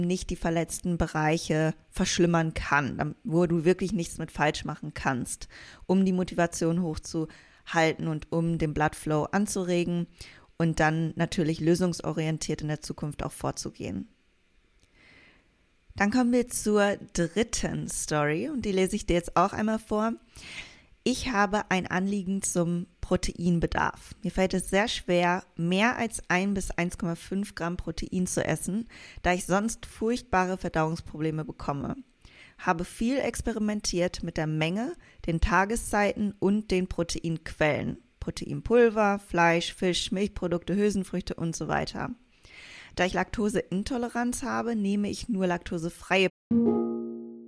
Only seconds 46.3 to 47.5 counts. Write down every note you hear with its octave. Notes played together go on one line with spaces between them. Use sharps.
A#3
F4 G#4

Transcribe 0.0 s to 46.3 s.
nicht die verletzten Bereiche verschlimmern kann, wo du wirklich nichts mit falsch machen kannst, um die Motivation hochzuhalten und um den Bloodflow anzuregen und dann natürlich lösungsorientiert in der Zukunft auch vorzugehen. Dann kommen wir zur dritten Story und die lese ich dir jetzt auch einmal vor. Ich habe ein Anliegen zum Proteinbedarf. Mir fällt es sehr schwer, mehr als 1 bis 1,5 Gramm Protein zu essen, da ich sonst furchtbare Verdauungsprobleme bekomme. Habe viel experimentiert mit der Menge, den Tageszeiten und den Proteinquellen. Proteinpulver, Fleisch, Fisch, Milchprodukte, Hülsenfrüchte und so weiter. Da ich Laktoseintoleranz habe, nehme ich nur laktosefreie